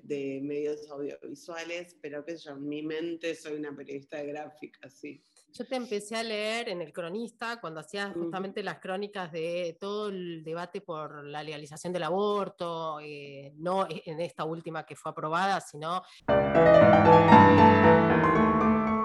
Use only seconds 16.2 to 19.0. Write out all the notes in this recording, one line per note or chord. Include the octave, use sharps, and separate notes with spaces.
C#2 D5
E3 E5
D#5
D5
G#2
G5
E3 A5
G#5
A#5
G2 A5
A3 A5
E3 A#5
D#2
C6
A3 C#6
A3 D6
C#6